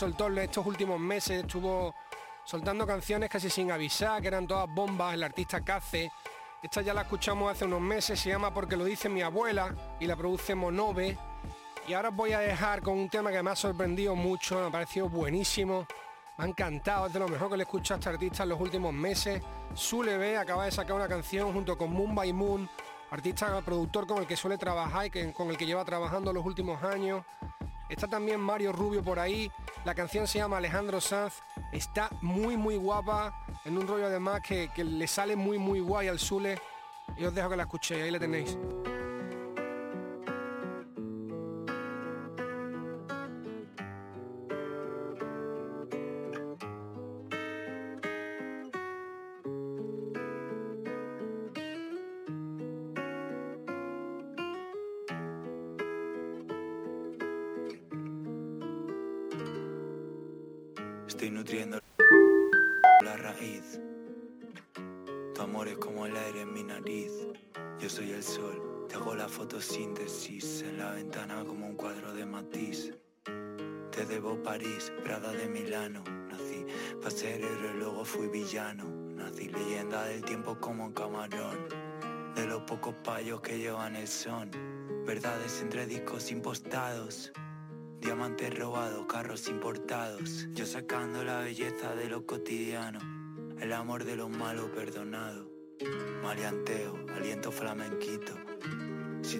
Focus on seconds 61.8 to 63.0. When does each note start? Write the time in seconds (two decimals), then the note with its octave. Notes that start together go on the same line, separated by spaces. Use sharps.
61.99 A4 A6
62.11 E4 G4
62.53 G6
62.84 F#5